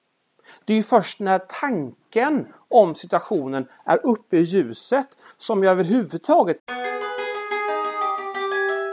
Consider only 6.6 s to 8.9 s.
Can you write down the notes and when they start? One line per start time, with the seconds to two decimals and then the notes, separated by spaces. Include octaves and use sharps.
6.68 B3
6.84 G#4
7.01 B4
7.18 G#4
7.34 G#4
7.51 G#4
7.68 D#4
7.84 G#4
8.01 G4
8.18 G4
8.34 G4
8.51 G#5
8.68 E5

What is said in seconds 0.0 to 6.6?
Det är ju först när tanken om situationen är uppe i ljuset som jag överhuvudtaget